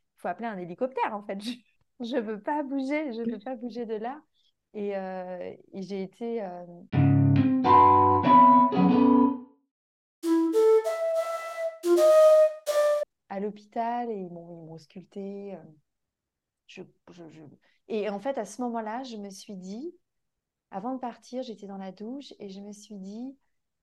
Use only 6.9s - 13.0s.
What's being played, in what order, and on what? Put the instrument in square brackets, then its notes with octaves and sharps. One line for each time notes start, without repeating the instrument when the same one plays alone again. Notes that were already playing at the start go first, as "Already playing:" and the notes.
[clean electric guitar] G#2 C#3
C4
G2 F#4 B4 A5 B5 C6
B3 C4 C#5 E5 A5 B5
F#3 B3 C#4 G#4
B3 C#4 A4 B4
[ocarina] E4
A4
E5
E5
F4
D#5
D5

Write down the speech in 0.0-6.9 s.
faut appeler un hélicoptère en fait. Je ne veux pas bouger, je ne veux pas bouger de là. Et, euh, j'ai été euh,